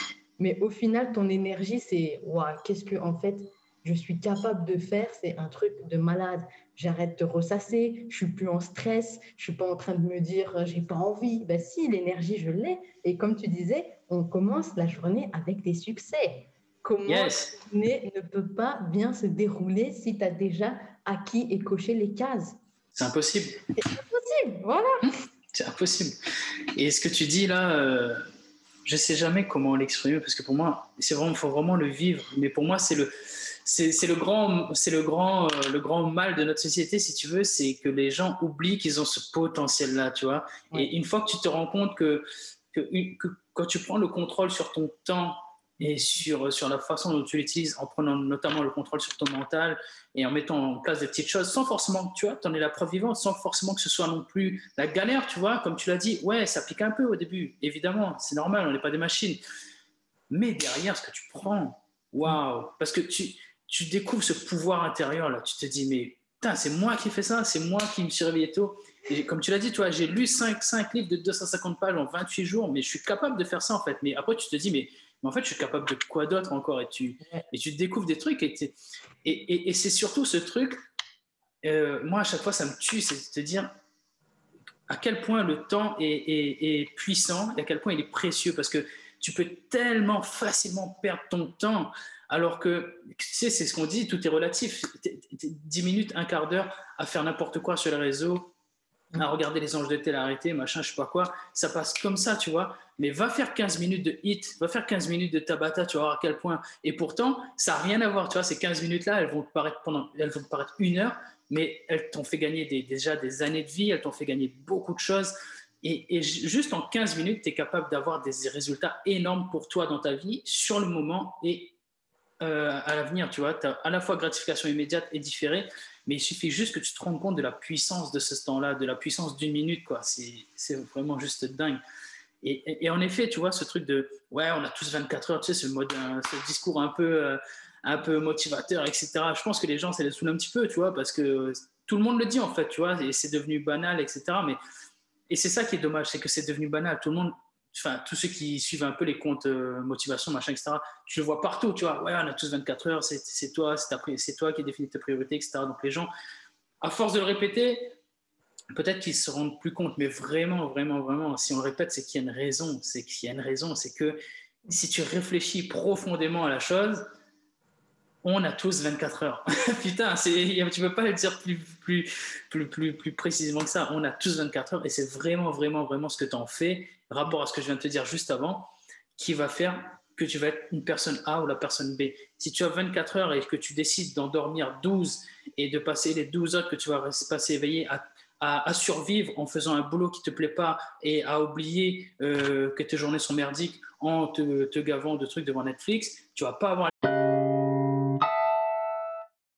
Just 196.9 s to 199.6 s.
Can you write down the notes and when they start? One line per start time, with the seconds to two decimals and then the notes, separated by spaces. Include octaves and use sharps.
197.03 C#3 G4 D#5 F5 F#6
198.22 E5 F#5 A5 D#6